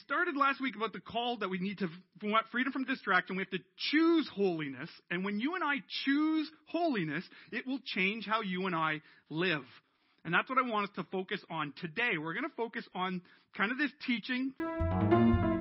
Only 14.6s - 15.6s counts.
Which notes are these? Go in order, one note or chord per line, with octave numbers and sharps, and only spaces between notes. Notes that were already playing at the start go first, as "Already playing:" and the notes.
Already playing: E4
F2
F#2
G#2
A#2 F4
F#2
E4